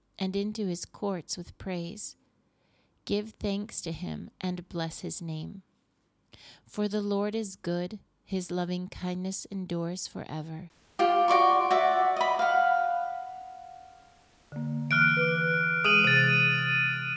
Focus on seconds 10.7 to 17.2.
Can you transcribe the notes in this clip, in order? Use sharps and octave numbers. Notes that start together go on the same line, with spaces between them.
F4 G4
F#4 D5 C6 C#6
F#4 D5 E5
D#5 B5
F5 F#5
D3 A#3
E3 F6 F#6 D7
B4 D6
E3 G#3 G#4 D#6 D#7 F#7
C3 A6 D#7